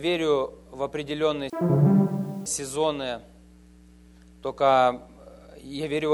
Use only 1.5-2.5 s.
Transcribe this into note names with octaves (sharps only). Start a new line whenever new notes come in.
E4
F3
C#3
D3
G3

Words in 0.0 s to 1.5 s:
верю в определенные